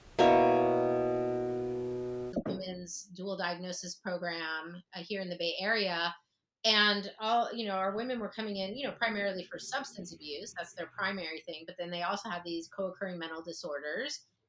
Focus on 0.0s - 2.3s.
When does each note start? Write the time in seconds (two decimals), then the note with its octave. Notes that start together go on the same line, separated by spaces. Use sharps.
0.19 B2 A#3 E4 C#5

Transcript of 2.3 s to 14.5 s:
a women's dual diagnosis program uh, here in the Bay Area. And all, you know, our women were coming in, you know, primarily for substance abuse. That's their primary thing. But then they also have these co occurring mental disorders,